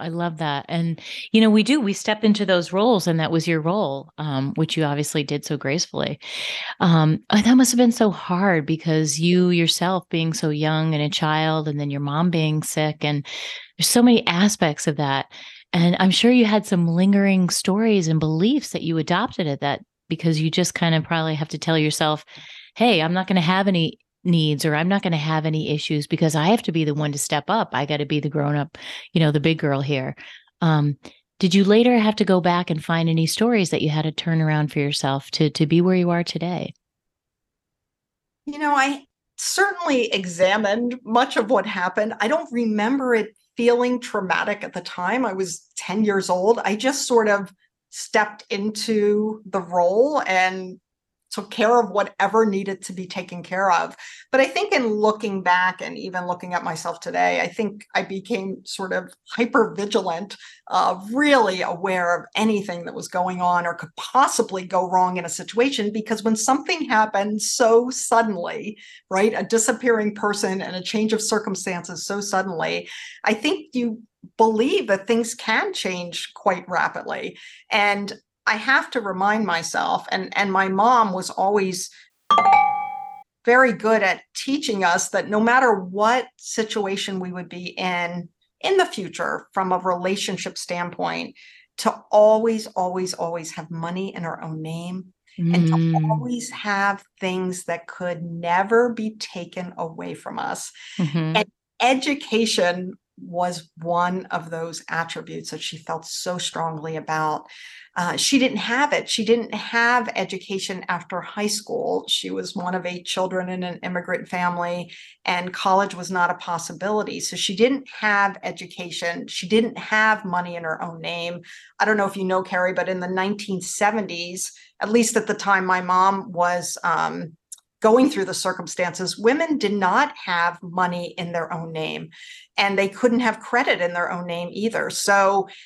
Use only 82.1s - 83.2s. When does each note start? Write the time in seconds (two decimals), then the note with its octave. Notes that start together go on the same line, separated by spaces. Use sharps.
82.31 D6
82.38 F#5
82.45 G5
82.53 G#5